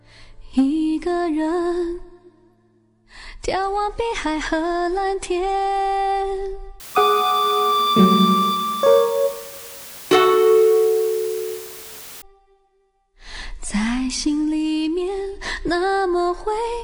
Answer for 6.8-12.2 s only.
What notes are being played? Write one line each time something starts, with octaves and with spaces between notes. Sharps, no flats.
G#4 F#5 D6 D#6
F#3 G3 A3
A#4 C#5
F#4 A4 F#5